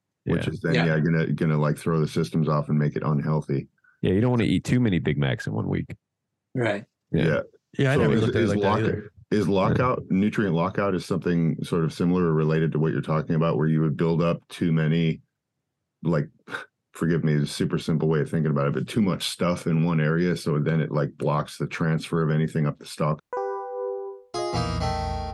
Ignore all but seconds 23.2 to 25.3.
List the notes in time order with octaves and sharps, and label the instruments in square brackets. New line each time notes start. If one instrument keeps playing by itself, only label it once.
[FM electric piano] G4 B4
[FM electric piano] F4 D#5 [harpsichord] G#4
[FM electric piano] A#1 E2 [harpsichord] E3 A#3 D#4
[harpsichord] D#3 A3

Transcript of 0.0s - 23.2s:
which is then Yeah. yeah. gonna gonna like throw the systems off and make it unhealthy. yeah, you don't want to eat too many Big Macs in one week. Right. Yeah. Yeah, I So never is- looked at it is like that either. Is lockout nutrient lockout is something sort of similar or related to what you're talking about, where you would build up too many, like, forgive me, it's a super simple way of thinking about it, but too much stuff in one area, so then it like blocks the transfer of anything up the stalk